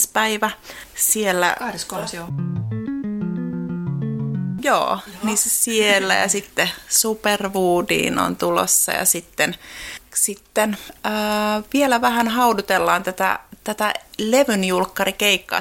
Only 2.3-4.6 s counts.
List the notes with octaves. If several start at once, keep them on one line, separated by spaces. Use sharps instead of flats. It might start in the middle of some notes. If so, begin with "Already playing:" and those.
Already playing: C#3
F3
A2
A3
C#4
G#3
F3
B3
F3
F3
C#3
A3
C#3
F#3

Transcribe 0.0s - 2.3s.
päivä? Siellä, 23, joo.